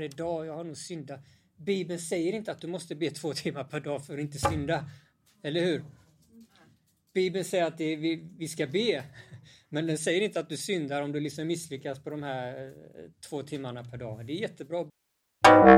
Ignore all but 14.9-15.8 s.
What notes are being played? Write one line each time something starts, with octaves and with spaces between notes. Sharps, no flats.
G#2 B2 F#3 G3
C2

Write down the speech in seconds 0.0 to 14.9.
idag, jag har nog syndat. Bibeln säger inte att du måste be två timmar per dag för att inte synda. Eller hur? Bibeln säger att det, vi, vi ska be. Men den säger inte att du syndar om du liksom misslyckas på de här eh, två timmarna per dag. Det är jättebra att